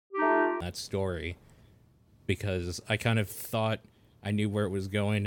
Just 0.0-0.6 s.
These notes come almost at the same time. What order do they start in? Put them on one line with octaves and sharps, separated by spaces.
G4 D#4 A3 F4